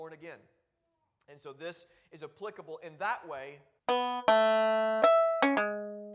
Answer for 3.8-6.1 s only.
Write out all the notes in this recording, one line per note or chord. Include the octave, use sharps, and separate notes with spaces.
B3
A3
E5
C#4
G#3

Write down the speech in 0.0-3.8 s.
born again. And so this is applicable in that way